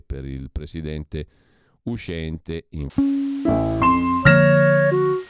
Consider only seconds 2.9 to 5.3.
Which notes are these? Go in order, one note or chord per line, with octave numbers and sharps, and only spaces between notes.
C#4
A1 E4
F2 C6 E7
D3 F3 A#3 C#5 F6 A#6 E7
F#4